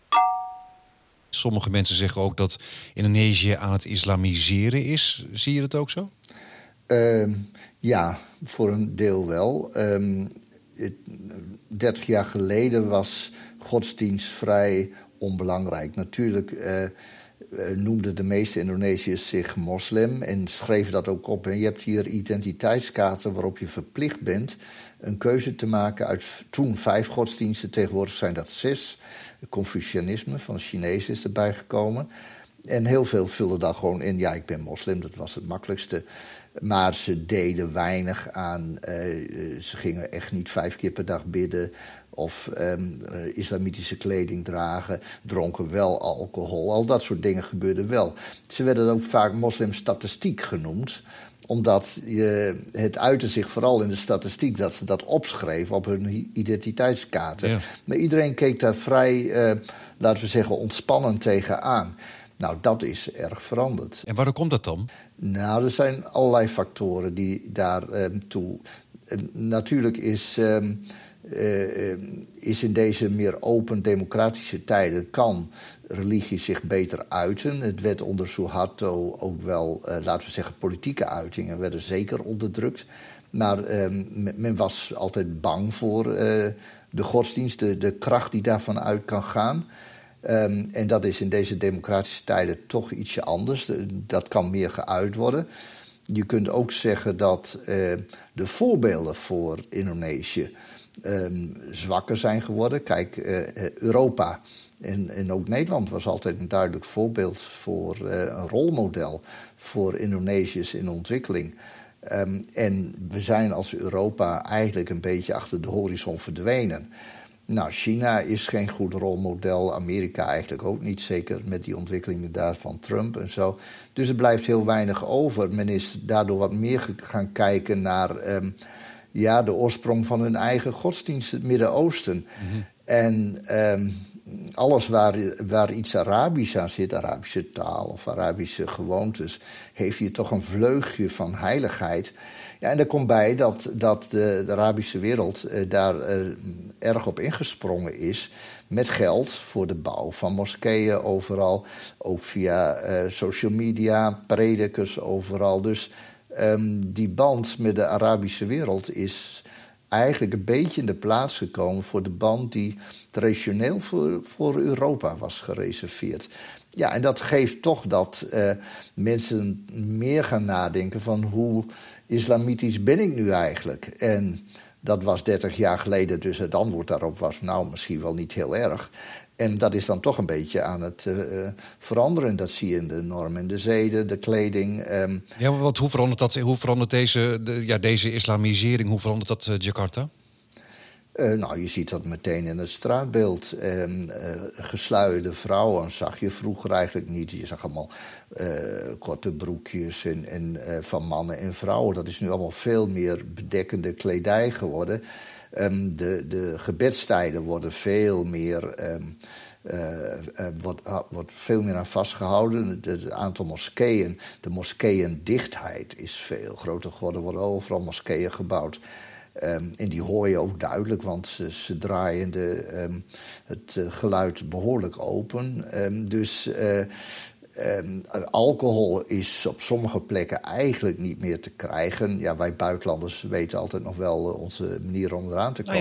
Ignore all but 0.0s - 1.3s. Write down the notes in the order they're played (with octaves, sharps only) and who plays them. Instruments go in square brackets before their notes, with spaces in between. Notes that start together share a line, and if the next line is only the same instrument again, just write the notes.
[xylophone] F#5 A#5 D6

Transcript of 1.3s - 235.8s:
Sommige mensen zeggen ook dat Indonesië aan het islamiseren is. Zie je dat ook zo? Uh, ja, voor een deel wel. Um, het, 30 jaar geleden was godsdienst vrij onbelangrijk. Natuurlijk uh, noemden de meeste Indonesiërs zich moslim en schreven dat ook op. En je hebt hier identiteitskaarten waarop je verplicht bent een keuze te maken uit toen vijf godsdiensten. Tegenwoordig zijn dat zes. Confucianisme van Chinezen is erbij gekomen. En heel veel vullen daar gewoon in. Ja, ik ben moslim, dat was het makkelijkste. Maar ze deden weinig aan. Uh, ze gingen echt niet vijf keer per dag bidden. Of um, uh, islamitische kleding dragen. Dronken wel alcohol. Al dat soort dingen gebeurden wel. Ze werden ook vaak moslimstatistiek genoemd omdat je, het uitte zich vooral in de statistiek dat ze dat opschreven op hun identiteitskaarten. Maar iedereen keek daar vrij, uh, laten we zeggen, ontspannen tegenaan. Nou, dat is erg veranderd. En waarom komt dat dan? Nou, er zijn allerlei factoren die daar um, toe. natuurlijk is. Um, is in deze meer open democratische tijden kan religie zich beter uiten. Het werd onder Suharto ook wel, laten we zeggen, politieke uitingen werden zeker onderdrukt. Maar ehm, men was altijd bang voor de godsdienst, de, de kracht die daarvan uit kan gaan. Ehm, en dat is in deze democratische tijden toch ietsje anders. Dat kan meer geuit worden. Je kunt ook zeggen dat uh, de voorbeelden voor Indonesië um, zwakker zijn geworden. Kijk, uh, Europa en, en, ook Nederland was altijd een duidelijk voorbeeld voor uh, een rolmodel voor Indonesiërs in ontwikkeling. Um, en we zijn als Europa eigenlijk een beetje achter de horizon verdwenen. Nou, China is geen goed rolmodel, Amerika eigenlijk ook niet, zeker met die ontwikkelingen daar van Trump en zo. Dus er blijft heel weinig over. Men is daardoor wat meer gaan kijken naar um, ja, de oorsprong van hun eigen godsdienst, het Midden-Oosten. Mhm. En um, alles waar, waar iets Arabisch aan zit, Arabische taal of Arabische gewoontes, heeft hier toch een vleugje van heiligheid. Ja, en er komt bij dat, dat de, Arabische wereld eh, daar eh, erg op ingesprongen is. Met geld voor de bouw van moskeeën overal. Ook via eh, social media, predikers overal. Dus ehm, die band met de Arabische wereld is eigenlijk een beetje in de plaats gekomen voor de band die traditioneel voor, voor Europa was gereserveerd. Ja, en dat geeft toch dat uh, mensen meer gaan nadenken van hoe islamitisch ben ik nu eigenlijk? En dat was 30 jaar geleden, dus het antwoord daarop was nou misschien wel niet heel erg. En dat is dan toch een beetje aan het uh, veranderen. Dat zie je in de normen, de zeden, de kleding. Um. Ja, wat, hoe verandert, dat, hoe verandert deze, de, ja, deze islamisering, hoe verandert dat uh, Jakarta? Uh, nou, je ziet dat meteen in het straatbeeld. Uh, gesluierde vrouwen zag je vroeger eigenlijk niet. Je zag allemaal uh, korte broekjes en, van mannen en vrouwen. Dat is nu allemaal veel meer bedekkende kledij geworden. Um, de, de gebedstijden worden veel meer. Um, veel meer aan vastgehouden. Het aantal moskeeën, de moskeeëndichtheid is veel groter geworden. Er worden overal moskeeën gebouwd. Um, en die hoor je ook duidelijk, want ze, ze draaien de, um, het uh, geluid behoorlijk open. Um, dus uh, alcohol is op sommige plekken eigenlijk niet meer te krijgen. Ja, wij buitenlanders weten altijd nog wel uh, onze manier om eraan te komen.